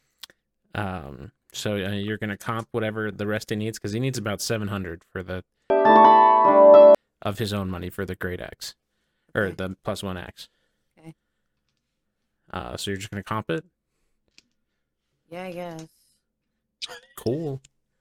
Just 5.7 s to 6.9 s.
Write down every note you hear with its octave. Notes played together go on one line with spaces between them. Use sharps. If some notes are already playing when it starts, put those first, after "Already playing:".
Already playing: B3 D4 G4 E5
A3 E4 A5
C#6
B5
G3 D4
E5